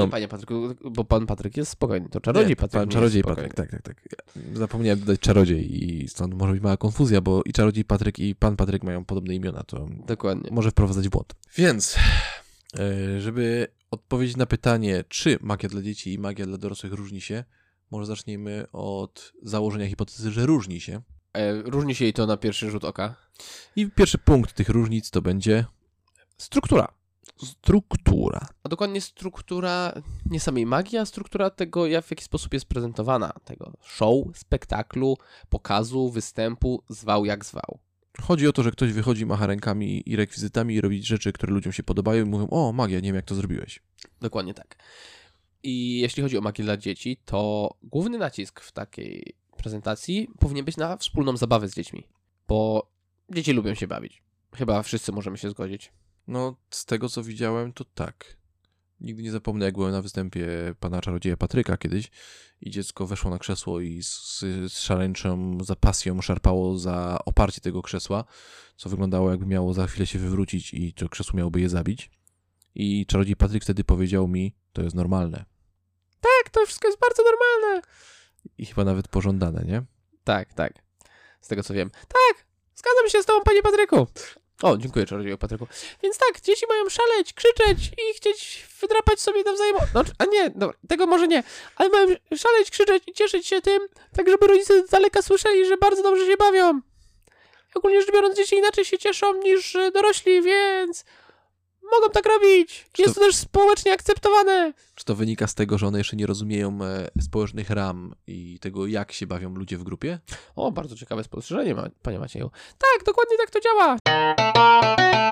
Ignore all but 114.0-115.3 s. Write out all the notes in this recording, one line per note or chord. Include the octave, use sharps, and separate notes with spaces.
D#3
A3
A#3
A3
F#4
A3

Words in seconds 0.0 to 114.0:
Nie, panie Patryku, bo pan Patryk jest spokojny. To czarodziej Nie, Patryk. Pan czarodziej jest Patryk, tak, tak, tak. Zapomniałem dodać czarodziej i stąd może być mała konfuzja, bo i czarodziej Patryk i pan Patryk mają podobne imiona, to Dokładnie. może wprowadzać w błąd. Więc, e, żeby odpowiedzieć na pytanie, czy magia dla dzieci i magia dla dorosłych różni się, może zacznijmy od założenia hipotezy, że różni się. E, różni się jej to na pierwszy rzut oka. I pierwszy punkt tych różnic to będzie Struktura. struktura. A dokładnie struktura nie samej magii, a struktura tego, jak w jaki sposób jest prezentowana. Tego show, spektaklu, pokazu, występu, zwał jak zwał. Chodzi o to, że ktoś wychodzi, macha rękami i rekwizytami i robi rzeczy, które ludziom się podobają i mówią, o, magia, nie wiem jak to zrobiłeś. Dokładnie tak. I jeśli chodzi o magię dla dzieci, to główny nacisk w takiej prezentacji powinien być na wspólną zabawę z dziećmi. Bo dzieci lubią się bawić. Chyba wszyscy możemy się zgodzić. No, z tego co widziałem, to tak. Nigdy nie zapomnę, jak byłem na występie pana czarodzieja Patryka kiedyś i dziecko weszło na krzesło i z, z szaleńczą zapasją szarpało za oparcie tego krzesła, co wyglądało jakby miało za chwilę się wywrócić i to krzesło miałoby je zabić. I czarodziej Patryk wtedy powiedział mi, to jest normalne. Tak, to wszystko jest bardzo normalne. I chyba nawet pożądane, nie? Tak, tak. Z tego co wiem. Tak, zgadzam się z tobą, panie Patryku. O, dziękuję czarodzieju Patryku. Więc tak, dzieci mają szaleć, krzyczeć i chcieć wydrapać sobie nawzajem. No, a nie, dobra, tego może nie. Ale mają szaleć, krzyczeć i cieszyć się tym, tak żeby rodzice z daleka słyszeli, że bardzo dobrze się bawią. Ogólnie rzecz biorąc, dzieci inaczej się cieszą niż dorośli, więc mogą tak robić. Czy Jest to- to też społecznie akceptowane. Czy to wynika z tego, że one jeszcze nie rozumieją e, społecznych ram i tego, jak się bawią ludzie w grupie? O, bardzo ciekawe spostrzeżenie, ma, panie Macieju. Tak, dokładnie tak to działa.